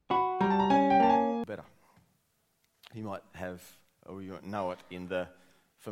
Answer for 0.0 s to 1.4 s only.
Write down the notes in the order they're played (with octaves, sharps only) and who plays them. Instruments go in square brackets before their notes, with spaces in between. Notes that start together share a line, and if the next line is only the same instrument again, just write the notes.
[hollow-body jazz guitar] F#4 [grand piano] B5
[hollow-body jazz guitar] G3 [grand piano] A#5
[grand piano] A5
A#5
[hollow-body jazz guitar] C#4 [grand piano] G#5
[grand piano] G5
[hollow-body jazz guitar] A#3 [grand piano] A5
[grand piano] G#5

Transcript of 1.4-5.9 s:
better. You might have, or you might know it in the, for